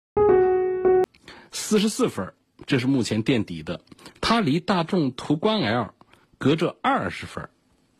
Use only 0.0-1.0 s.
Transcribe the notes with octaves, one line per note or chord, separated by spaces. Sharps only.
G#4
F#4
F#4